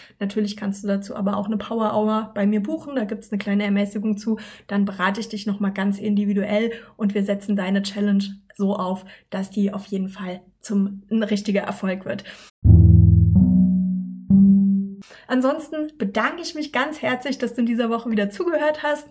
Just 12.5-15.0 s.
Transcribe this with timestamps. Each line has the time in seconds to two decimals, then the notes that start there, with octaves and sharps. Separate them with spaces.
12.65 E2 G#2 E3
13.35 F#3 B3
14.30 G3